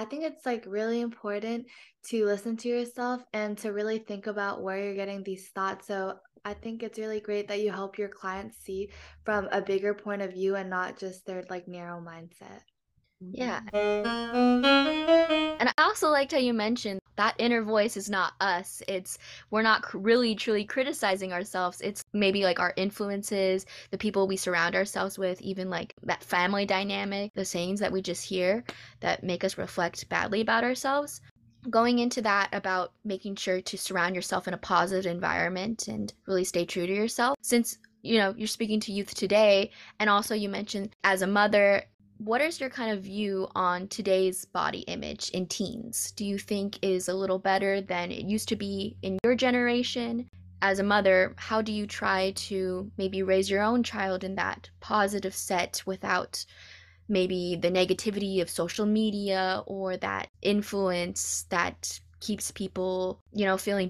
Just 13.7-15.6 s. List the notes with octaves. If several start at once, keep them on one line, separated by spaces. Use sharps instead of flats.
G#3
A#3
B3
C#4
D#4
E4
D#4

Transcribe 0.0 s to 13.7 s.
think it's like really important to listen to yourself and to really think about where you're getting these thoughts. So I think it's really great that you help your clients see from a bigger point of view and not just their like narrow mindset. Yeah, mm-hmm.